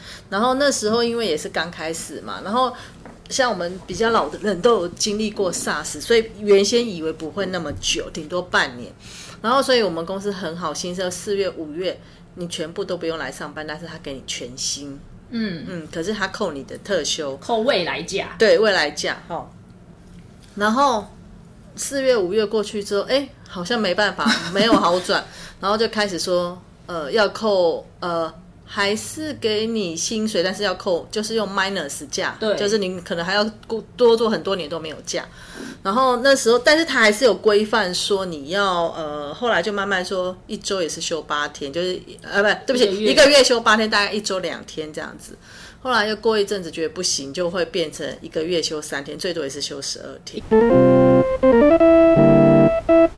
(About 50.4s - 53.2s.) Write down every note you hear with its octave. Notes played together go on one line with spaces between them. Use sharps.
A3 A4
A#3 A#4
C3 G3 C4 F4 C5
C4 C5
A#3 A#4
D4 D5
E4 E5
E4 E5
D3 G3 A#3 E4
E4 E5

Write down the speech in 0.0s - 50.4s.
然后那时候因为也是刚开始嘛，然后 像我们比较老的人都有经历过 SARS，所以原先以为不会那么久，顶多半年。然后所以我们公司很好，心，说四月、五月你全部都不用来上班，但是他给你全薪，嗯，嗯，可是他扣你的特休，扣未来假，对未来假，哦，然后四月、五月过去之后，哎，好像没办法，没有好转，然后就开始说，呃，要扣，呃。还是给你薪水，但是要扣，就是用 minus 价，对就是你可能还要多多做很多年都没有假。然后那时候，但是他还是有规范说你要呃，后来就慢慢说一周也是休八天，就是呃不对不起，一个月休八天，大概一周两天这样子。后来又过一阵子觉得不行，就会变成一个月休三天，最多也是休十二天。